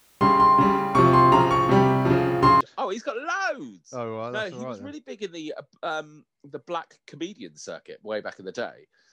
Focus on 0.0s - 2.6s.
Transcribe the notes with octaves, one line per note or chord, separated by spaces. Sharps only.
C#3 G3 C6
C6
C#3 G3
C3 F3 C#6
C6
C#3 F3 A#5
C#6
C3 G3
C#3 F3
C#3 C6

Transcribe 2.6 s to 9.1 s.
jokes. Oh, he's got loads. Oh, right, no, that's he all right was then. really big in the uh, um the black comedian circuit way back in the day.